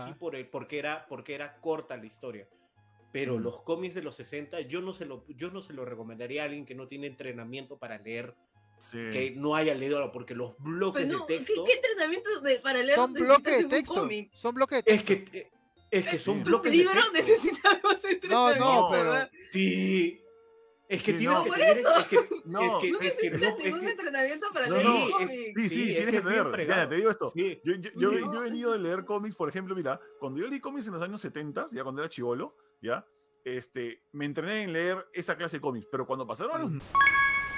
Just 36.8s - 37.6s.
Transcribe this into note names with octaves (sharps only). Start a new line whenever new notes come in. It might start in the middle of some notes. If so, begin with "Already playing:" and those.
C#6
G#6
C#7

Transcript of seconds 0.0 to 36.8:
sí, ah. por el- porque era, porque era corta la historia. Pero los cómics de los 60, yo no se lo, yo no se lo recomendaría a alguien que no tiene entrenamiento para leer, sí. que no haya leído porque los bloques Pues no, de ¿qué, texto qué entrenamiento de, para leer Son bloques de texto, son bloques de es texto. que es que son Sí. bloques de libro texto. necesitamos entrenamiento. no, pero- ¿verdad? Sí. Es que Sí, tienes no. que Por tener, eso. es que, No. es que, No es que necesitas no, es ningún que- entrenamiento para No, leer no, es. Sí, Sí, sí, es tienes que es tener. Ya, te digo esto. sí. Yo, yo, yo, No, yo he venido de es- leer cómics, por ejemplo, mira, cuando yo leí cómics en los años 70, ya cuando era chivolo, ya, este, me entrené en leer esa clase de cómics, pero cuando pasaron a los Ujú.